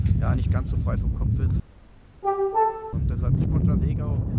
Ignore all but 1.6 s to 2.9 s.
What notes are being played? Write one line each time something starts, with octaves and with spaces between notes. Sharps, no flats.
G4
A4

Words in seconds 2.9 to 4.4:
Und deshalb Glückwunsch an Heger,